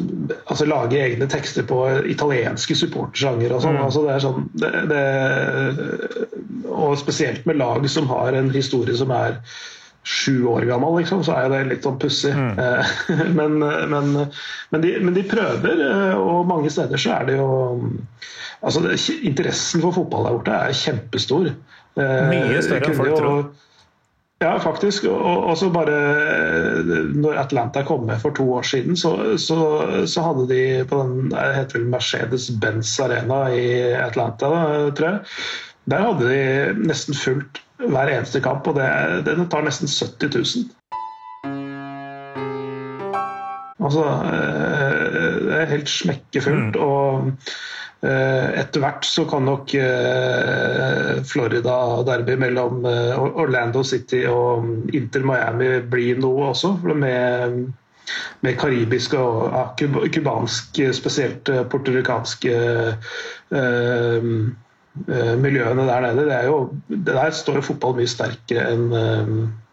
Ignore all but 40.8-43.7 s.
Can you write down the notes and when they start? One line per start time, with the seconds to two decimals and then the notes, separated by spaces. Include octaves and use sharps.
40.92 A5 B5
41.44 C#3
42.35 C3 G#4
42.99 G3
43.13 G5 C#6 E6